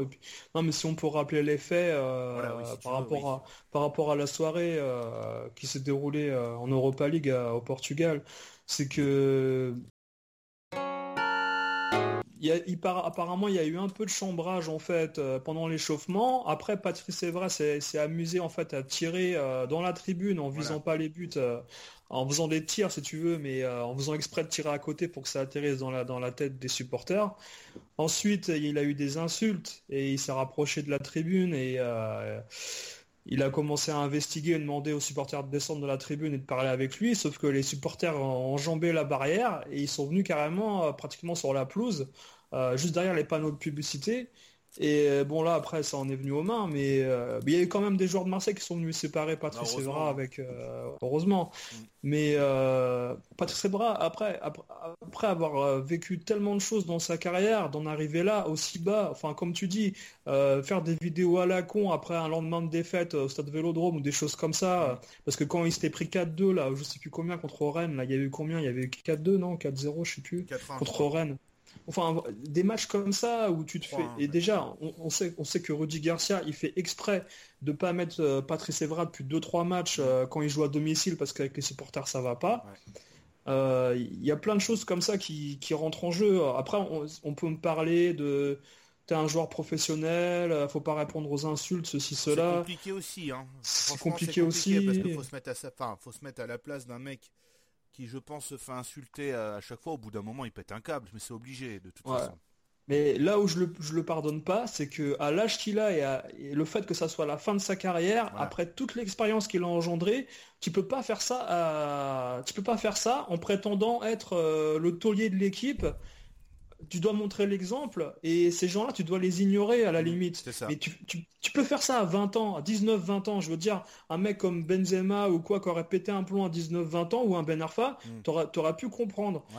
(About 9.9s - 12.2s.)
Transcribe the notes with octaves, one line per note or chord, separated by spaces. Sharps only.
F#3 C#4
A#4 A5 F6 F#6
A2 G#3 F#4 G#4 D#5 C6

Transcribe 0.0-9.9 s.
Et puis... Non mais si on peut rappeler les faits euh, par rapport à par rapport à la soirée qui s'est déroulée en Europa League au Portugal, c'est que